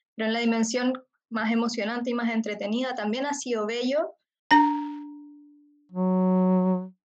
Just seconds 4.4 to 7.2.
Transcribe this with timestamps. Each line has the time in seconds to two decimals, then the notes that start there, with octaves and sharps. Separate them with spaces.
4.51 D4 A#5
5.92 F#3